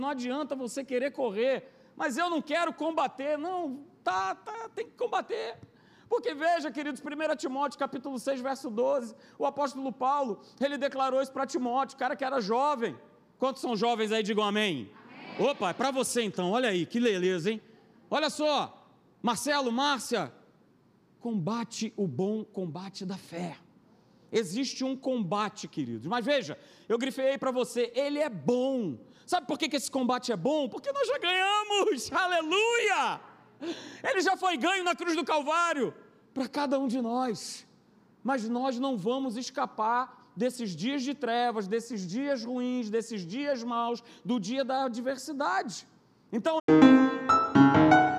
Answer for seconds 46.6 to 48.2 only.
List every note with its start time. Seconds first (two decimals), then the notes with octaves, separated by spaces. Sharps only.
46.68 D#3
46.82 C4
47.29 E6
47.55 C#3
47.75 D#2
47.91 F#5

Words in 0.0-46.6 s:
não adianta você querer correr, mas eu não quero combater. Não, tá, tá, tem que combater. Porque veja, queridos, 1 Timóteo capítulo 6, verso 12, o apóstolo Paulo, ele declarou isso para Timóteo, cara que era jovem. Quantos são jovens aí, digam amém? amém. Opa, é para você então, olha aí, que beleza, hein? Olha só, Marcelo, Márcia, combate o bom combate da fé. Existe um combate, queridos. Mas veja, eu grifei para você, ele é bom. Sabe por que, que esse combate é bom? Porque nós já ganhamos, aleluia! Ele já foi ganho na cruz do Calvário para cada um de nós. Mas nós não vamos escapar desses dias de trevas, desses dias ruins, desses dias maus, do dia da adversidade. Então,